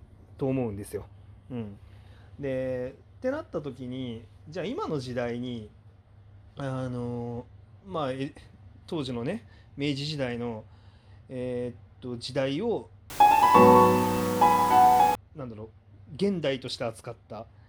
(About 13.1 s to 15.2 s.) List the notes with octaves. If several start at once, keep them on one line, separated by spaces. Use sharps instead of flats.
G#5
A5
B5
G#2 F#3 B3 A5 C#6
G#5 B5
F#5 A5
G#5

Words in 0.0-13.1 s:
と思うんですよ。うん、でってなった時にじゃあ今の時代にあのまあ当時のね明治時代の、えーっと時代を